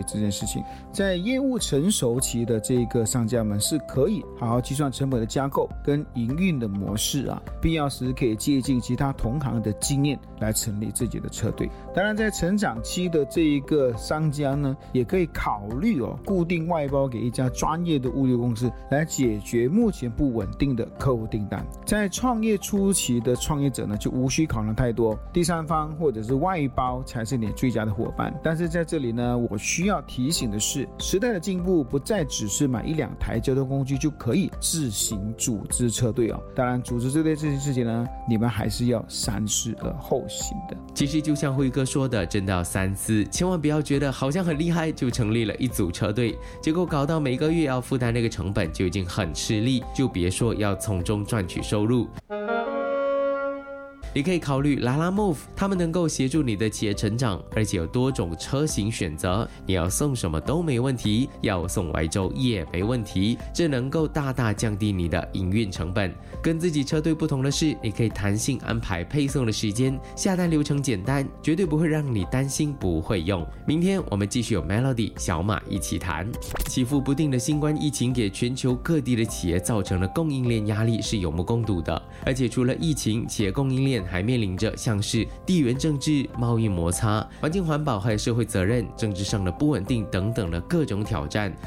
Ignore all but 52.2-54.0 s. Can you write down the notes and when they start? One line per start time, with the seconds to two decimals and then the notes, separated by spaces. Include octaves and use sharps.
52.31 G#3
52.47 A#3
52.66 C#4